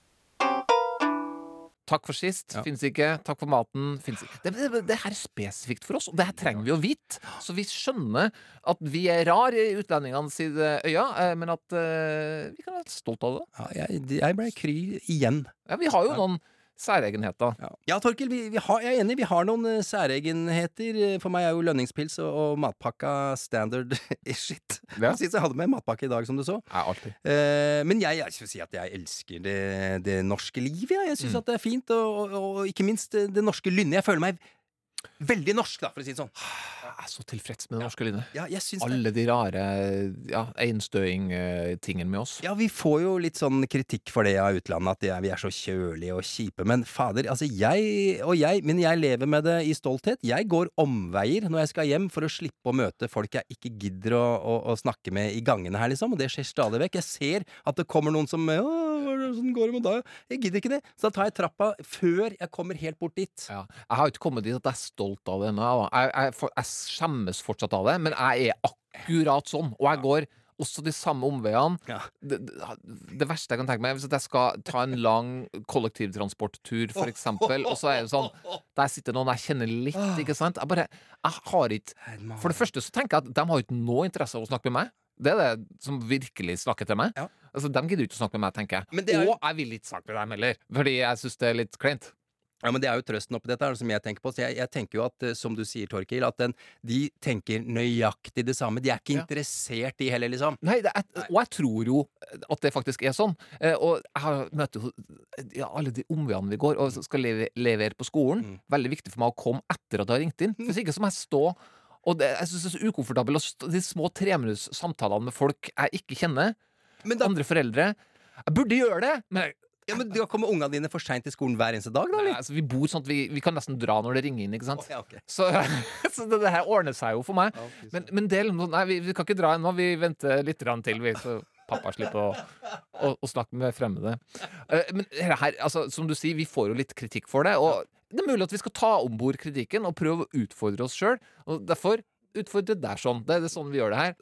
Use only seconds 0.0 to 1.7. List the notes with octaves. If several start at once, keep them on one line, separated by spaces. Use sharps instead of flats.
F#3 C4 C#4 G4
A#4 B4 F5
E3 D4 E4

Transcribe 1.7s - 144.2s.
Takk for sist. Ja. Fins ikke. Takk for maten. Fins ikke. Det, det, det her er spesifikt for oss, og det her trenger vi å vite. Så vi skjønner at vi er rar i utlendingene sine øyne, eh, men at eh, vi kan være stolt av det. Ja, jeg, jeg ble kry igjen. Ja, vi har jo noen særegenheter. Ja, ja Torkel, vi, vi har, jeg er enig, vi har noen eh, særegenheter. Eh, For meg er jo lønningspils og, og matpakka standard shit. Ja. Sist jeg hadde med matpakke i dag, som du så. Ja, alltid. Eh, men jeg, jeg skal si at jeg elsker det, det norske livet. Ja. Jeg syns Mm. at det er fint, og, og, og ikke minst det, det norske lynnet. Jeg føler meg veldig norsk, da, for å si det sånn. Jeg er så tilfreds med det norske lynnet. Ja, jeg syns det. Alle de rare ja, einstøing-tingene med oss. Ja, vi får jo litt sånn kritikk for det av utlandet, at vi er så kjølige og kjipe. Men fader, altså jeg og jeg, men jeg lever med det i stolthet. Jeg går omveier når jeg skal hjem for å slippe å møte folk jeg ikke gidder å, å, å snakke med i gangene her, liksom. Og det skjer stadig vekk. Jeg ser at det kommer noen som Åssen går det med deg? Jeg gidder ikke det. Så da tar jeg trappa før jeg kommer helt bort dit. Ja. Jeg har jo ikke kommet dit at jeg stolt av det ennå. Jeg, jeg, jeg skjemmes fortsatt av det, men jeg er akkurat sånn. Og jeg går også de samme omveiene. Det, det, det verste jeg kan tenke meg, er hvis jeg skal ta en lang kollektivtransporttur, eksempel, og så er det sånn Der sitter noen jeg kjenner litt, ikke sant? Jeg bare Jeg har ikke For det første så tenker jeg at de har ikke noe interesse av å snakke med meg. Det er det som virkelig snakker til meg. Altså, De gidder ikke å snakke med meg, tenker jeg. jo- Og jeg vil ikke snakke med dem heller, fordi jeg syns det er litt kleint. Ja, men Det er jo trøsten oppi dette, her, som jeg tenker på. Så jeg, jeg tenker jo at, eh, som du sier, Torkil, at den, de tenker nøyaktig det samme. De er ikke interessert i heller, liksom. Nei, det er, og jeg tror jo at det faktisk er sånn. Eh, Og jeg møter jo ja, alle de omveiene vi går, og skal leve, levere på skolen. Mm. Veldig viktig for meg å komme etter at jeg har ringt inn. Hvis ikke så må jeg stå og det, jeg synes det er så ukomfortabelt de små treminutts samtalene med folk jeg ikke kjenner. Andre foreldre. Jeg burde gjøre det, men jeg, Ja, men Da kommer ungene dine for seint til skolen hver eneste dag, da? Nei, altså, vi bor sånn at vi, vi kan nesten dra når det ringer inn, ikke sant? ja, okay. Så, så det, det her ordner seg jo for meg. men, men del, nei, vi, vi kan ikke dra ennå, vi venter litt til, vi, så pappa slipper å, å, å snakke med fremmede. Eh, men her, altså, som du sier, vi får jo litt kritikk for det, og det er mulig at vi skal ta om bord kritikken og prøve å utfordre oss sjøl. Derfor utfordre deg sånn. Det er det sånn vi gjør det her.